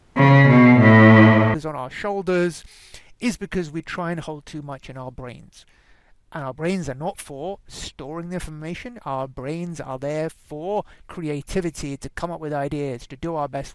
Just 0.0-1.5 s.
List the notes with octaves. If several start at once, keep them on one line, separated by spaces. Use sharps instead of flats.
C#3
B2
A2